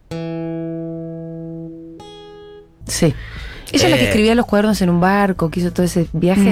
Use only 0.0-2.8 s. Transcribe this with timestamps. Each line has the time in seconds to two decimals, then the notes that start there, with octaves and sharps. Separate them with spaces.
0.11 E3
2.00 G#4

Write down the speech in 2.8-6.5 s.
Sí. ¿Ella es la que Eh, escribía los cuadernos en un barco, que hizo todo ese viaje?